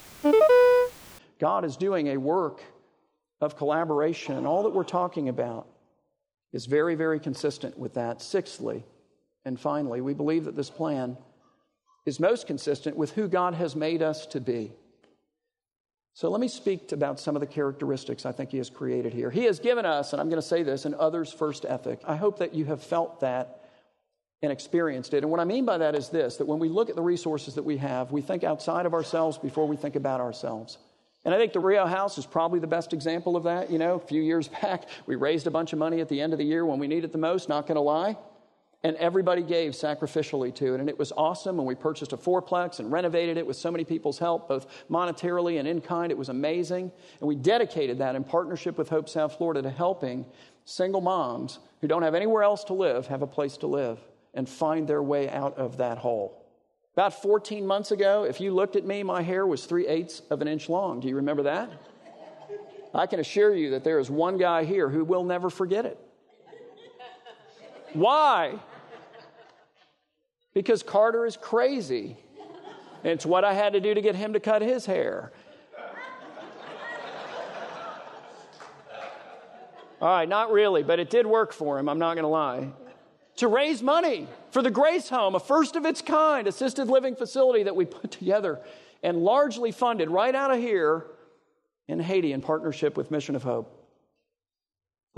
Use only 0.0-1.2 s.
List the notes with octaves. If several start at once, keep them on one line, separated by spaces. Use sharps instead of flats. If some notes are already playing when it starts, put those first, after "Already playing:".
D4
A4
D#5
B4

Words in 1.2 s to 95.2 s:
God is doing a work of collaboration, and all that we're talking about is very, very consistent with that. Sixthly, and finally, we believe that this plan is most consistent with who God has made us to be. So let me speak about some of the characteristics I think he has created here. He has given us, and I'm going to say this, an others first ethic. I hope that you have felt that and experienced it. And what I mean by that is this that when we look at the resources that we have, we think outside of ourselves before we think about ourselves. And I think the Rio House is probably the best example of that. You know, a few years back, we raised a bunch of money at the end of the year when we needed it the most, not going to lie and everybody gave sacrificially to it. And it was awesome. And we purchased a fourplex and renovated it with so many people's help, both monetarily and in kind. It was amazing. And we dedicated that in partnership with Hope South Florida to helping single moms who don't have anywhere else to live have a place to live and find their way out of that hole. About 14 months ago, if you looked at me, my hair was three eighths of an inch long. Do you remember that? I can assure you that there is one guy here who will never forget it. Why? Because Carter is crazy. And it's what I had to do to get him to cut his hair. All right, not really, but it did work for him, I'm not going to lie. To raise money for the Grace Home, a first of its kind assisted living facility that we put together and largely funded right out of here in Haiti in partnership with Mission of Hope.